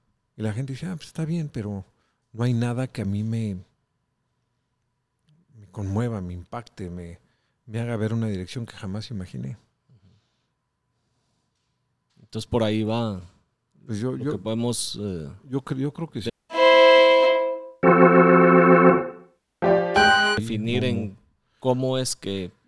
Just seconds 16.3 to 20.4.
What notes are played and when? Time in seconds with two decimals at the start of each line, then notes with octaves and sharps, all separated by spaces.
16.53 E4 C5
17.83 F3 C4 F#4 A4
19.62 F3 G4 D5
19.96 G#3 G5 F#6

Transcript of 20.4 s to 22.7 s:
definir como- en cómo es que